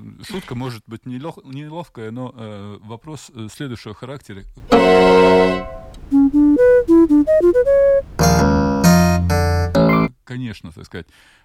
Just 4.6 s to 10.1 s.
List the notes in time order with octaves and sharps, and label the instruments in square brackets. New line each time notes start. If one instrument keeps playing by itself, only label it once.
[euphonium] F#2 [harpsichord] A#3 C#4 A4 [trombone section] A#4 [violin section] C5 E5 F#5
[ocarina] C#4
D4
B4
E4
D4
D#5
F4
B4
C#5
[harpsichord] A#1 F3 F5 [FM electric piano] D#2
[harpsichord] C#2
[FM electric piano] F2 [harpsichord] D#4 F4 D#5
[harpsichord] D3
[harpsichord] A1 [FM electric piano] C#4
[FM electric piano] C6 D6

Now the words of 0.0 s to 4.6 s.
шутка может быть неловкая, но э, вопрос следующего характера,